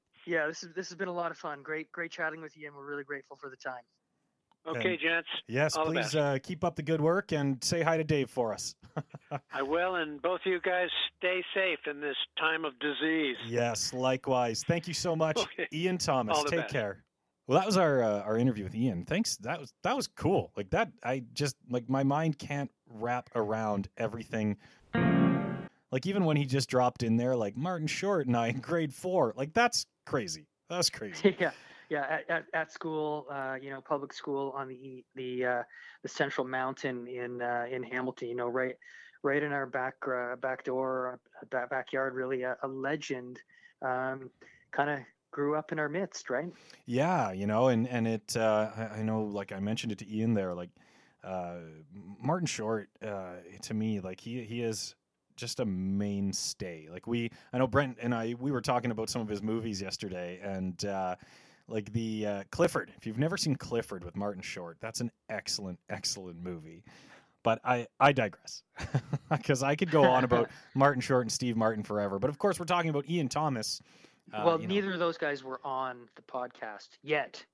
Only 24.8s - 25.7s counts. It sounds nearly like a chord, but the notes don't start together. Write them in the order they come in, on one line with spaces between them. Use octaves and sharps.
A#3 F3 C#3 A3 G3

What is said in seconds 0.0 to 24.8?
Yeah, this is this has been a lot of fun. Great, great chatting with you, and we're really grateful for the time. Okay, And- gents. Yes, All please uh, keep up the good work and say hi to Dave for us. I will, and both of you guys stay safe in this time of disease. Yes, likewise. Thank you so much, Okay. Ian Thomas. Take best. care. Well, that was our uh, our interview with Ian. Thanks. That was that was cool. Like that, I just like my mind can't wrap around everything.